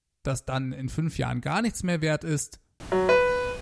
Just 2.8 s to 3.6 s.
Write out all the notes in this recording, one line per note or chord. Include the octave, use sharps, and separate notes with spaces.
F#3
B4